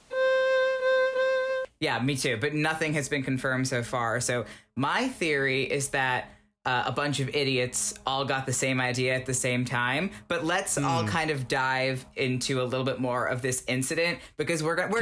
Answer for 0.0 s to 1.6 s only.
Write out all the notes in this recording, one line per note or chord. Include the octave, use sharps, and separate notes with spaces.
C5
C5
C5